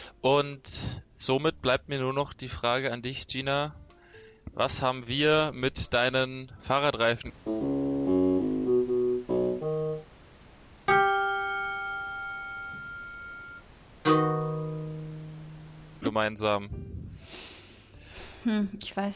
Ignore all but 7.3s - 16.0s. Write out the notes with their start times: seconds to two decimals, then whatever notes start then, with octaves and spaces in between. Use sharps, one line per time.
7.46 A2
7.61 C#2
8.07 F#2
8.39 G#1
8.66 B2
8.87 B2
9.29 B1
9.61 D#3
10.88 G4 F6 C#7
14.05 D#3 D#4 F#4 B4 D#5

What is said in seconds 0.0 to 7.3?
Und somit bleibt mir nur noch die Frage an dich, Gina. Was haben wir mit deinen Fahrradreifen